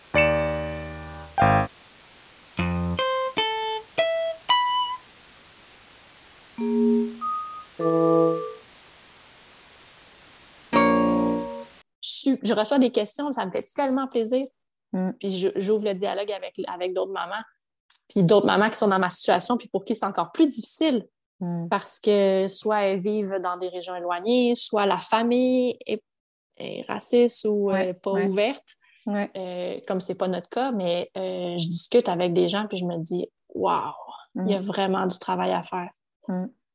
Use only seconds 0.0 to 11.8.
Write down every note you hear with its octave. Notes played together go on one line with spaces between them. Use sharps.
D#2 D5 C#7 E7
G#1 F5 G5
F2
C5
A4
E5
B5
A#3 G#4
D#6
E3 A4 B4 D6
A#1 A#3 C#5